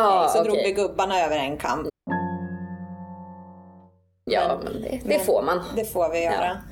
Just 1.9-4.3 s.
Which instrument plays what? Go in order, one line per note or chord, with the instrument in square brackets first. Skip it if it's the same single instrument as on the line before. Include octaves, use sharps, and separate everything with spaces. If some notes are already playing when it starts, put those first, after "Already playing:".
[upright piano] F#2 F3 A5 G#6